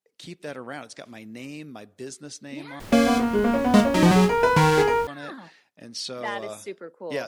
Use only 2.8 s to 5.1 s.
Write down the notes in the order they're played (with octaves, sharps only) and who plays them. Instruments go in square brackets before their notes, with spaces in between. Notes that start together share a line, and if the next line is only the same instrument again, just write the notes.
[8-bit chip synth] A#3 [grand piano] C#4
[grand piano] B3
A#3
G#3
A#3
C#4
B3
[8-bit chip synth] G#3 [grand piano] A#3
[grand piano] C#4
[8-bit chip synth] F#3 [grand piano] D#4
[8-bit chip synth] F3 [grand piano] F#4
[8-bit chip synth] F#3 [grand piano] G#4
[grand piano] A#4
B4
[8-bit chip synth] D#3 [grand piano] A#4
[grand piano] G#4
A#4